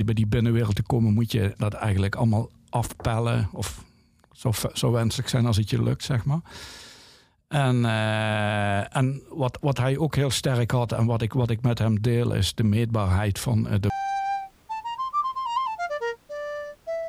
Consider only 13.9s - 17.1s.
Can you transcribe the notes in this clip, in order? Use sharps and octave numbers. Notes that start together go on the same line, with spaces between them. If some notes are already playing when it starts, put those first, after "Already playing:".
Already playing: G5
A5
A#5
C6
D6
C6
C6
A#5
C6
A5
F5
D5
A#4
D5
E5